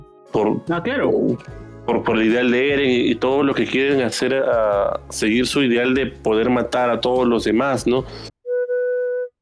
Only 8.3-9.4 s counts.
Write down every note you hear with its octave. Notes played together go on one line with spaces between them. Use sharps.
B4
B4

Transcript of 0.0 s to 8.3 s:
por ah, claro por, por, el ideal de Eren y, todo lo que quieren hacer a seguir su ideal de poder matar a todos los demás, ¿no?